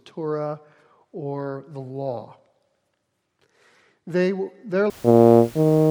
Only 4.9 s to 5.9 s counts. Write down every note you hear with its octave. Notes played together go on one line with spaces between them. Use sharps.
A#2
D#3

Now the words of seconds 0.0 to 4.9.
Torah or the law. They, their